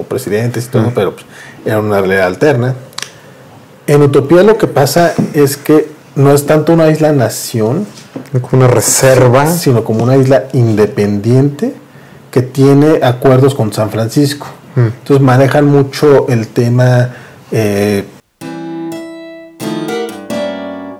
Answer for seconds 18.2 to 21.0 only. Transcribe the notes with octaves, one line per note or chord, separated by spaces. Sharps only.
E3 G3 C4
E5
D#3 F3 A3 C#4 E4 F4
G4 A#4 E5 F#5
G2
G2 A#3 C#4 F#4 D5 E5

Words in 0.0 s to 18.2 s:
presidentes y todo, pero pues, era una realidad alterna. En Utopía lo que pasa es que no es tanto una isla nación, Como una reserva. sino como una isla independiente que tiene acuerdos con San Francisco. Entonces manejan mucho el tema eh,